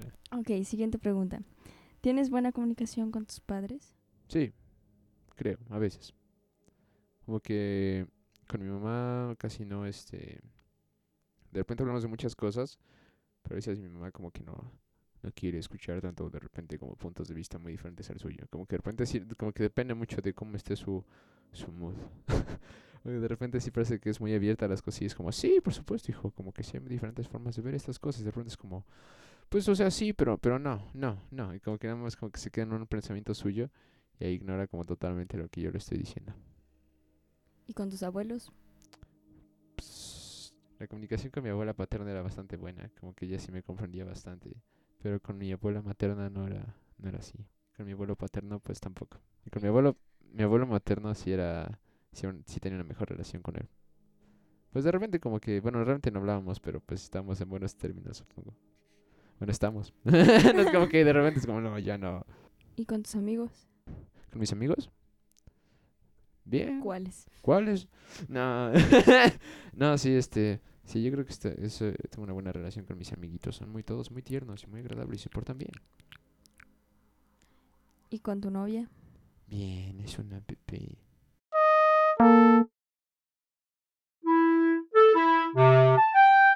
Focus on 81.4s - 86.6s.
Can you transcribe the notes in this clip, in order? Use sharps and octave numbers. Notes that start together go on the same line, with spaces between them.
D#5
A#3 A4
E4
A4
E4
C3
A5
G5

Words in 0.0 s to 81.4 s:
Ok, siguiente pregunta. ¿Tienes buena comunicación con tus padres? Sí, creo, a veces. Como que con mi mamá casi no, este... De repente hablamos de muchas cosas, pero a veces mi mamá como que no, no quiere escuchar tanto de repente como puntos de vista muy diferentes al suyo. Como que de repente sí, como que depende mucho de cómo esté su, su mood. De repente sí parece que es muy abierta a las cosillas, como, sí, por supuesto, hijo, como que sí hay diferentes formas de ver estas cosas. De repente es como, pues, o sea, sí, pero, pero no, no, no. Y como que nada más como que se queda en un pensamiento suyo y ahí ignora como totalmente lo que yo le estoy diciendo. ¿Y con tus abuelos? Pues, la comunicación con mi abuela paterna era bastante buena, como que ella sí me comprendía bastante. Pero con mi abuela materna no era, no era así. Con mi abuelo paterno, pues tampoco. Y con mi abuelo, mi abuelo materno sí era, sí, sí tenía una mejor relación con él. Pues de repente como que, bueno, realmente no hablábamos, pero pues estamos en buenos términos, supongo. Bueno, estamos. no es como que de repente es como, no, ya no. ¿Y con tus amigos? ¿Con mis amigos? Bien. ¿Cuáles? ¿Cuáles? No. no, sí, este. Sí, yo creo que este, es, eh, tengo una buena relación con mis amiguitos. Son muy todos muy tiernos y muy agradables y se portan bien. ¿Y con tu novia? Bien, es una bebé.